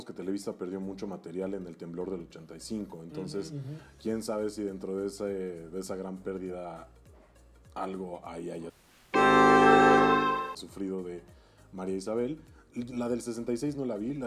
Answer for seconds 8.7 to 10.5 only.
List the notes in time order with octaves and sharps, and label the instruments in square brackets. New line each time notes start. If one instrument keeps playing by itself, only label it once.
[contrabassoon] G#1 [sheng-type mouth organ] G4 [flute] A4 [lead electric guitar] C5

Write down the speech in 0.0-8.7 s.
que Televisa perdió mucho material en el temblor del 85, entonces, quién sabe si dentro de, ese, de esa gran pérdida algo ahí haya